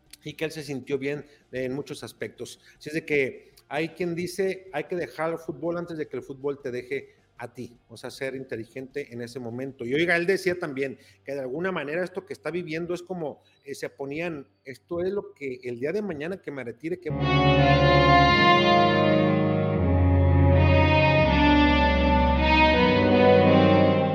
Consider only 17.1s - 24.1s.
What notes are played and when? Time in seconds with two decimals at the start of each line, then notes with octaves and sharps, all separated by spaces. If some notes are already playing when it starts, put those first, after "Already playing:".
Already playing: D2 C#3 F#3
17.23 F#4
17.60 F4
18.33 G#2 D#3 F#3
19.81 F2 C#3 F#3
20.55 D#4
21.28 C#2 B2 F#3 D4
22.03 D4
22.39 D#4
22.76 G2 D#3 F#3 B3
23.13 B3
23.50 C4